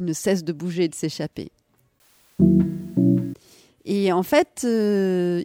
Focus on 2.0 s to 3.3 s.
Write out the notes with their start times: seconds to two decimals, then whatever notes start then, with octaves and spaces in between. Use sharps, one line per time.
2.39 E2 D#3 F#3 A#3 E4
2.97 B2 F#3 C#4 E4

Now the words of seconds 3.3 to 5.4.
Et en fait, euh,